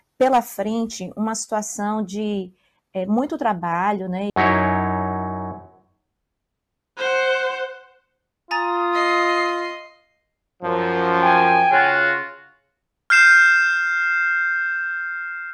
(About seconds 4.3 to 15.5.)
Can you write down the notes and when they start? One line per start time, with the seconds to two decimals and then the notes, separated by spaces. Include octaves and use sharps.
4.36 F#2 F#3 D#4 E4 C#5
6.98 C5 F#5
8.51 F4 G#5 A#5 D#6 A6
8.94 D#5 C7
10.62 F#2 F3
11.23 G5 G#5
11.71 C#3 F4 F#4
13.10 F6 G6 C7 E7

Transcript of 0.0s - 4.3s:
pela frente uma situação de é, muito trabalho, né?